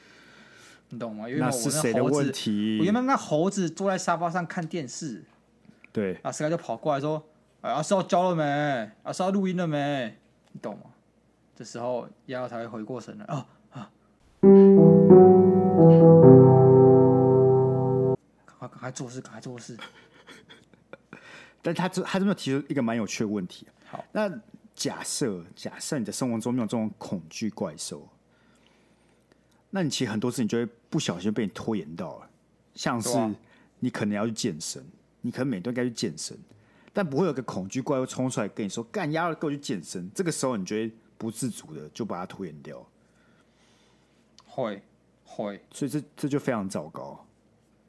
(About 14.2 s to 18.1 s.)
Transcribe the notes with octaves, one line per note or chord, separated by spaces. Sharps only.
G3
E3
F#3
E3
E3
C3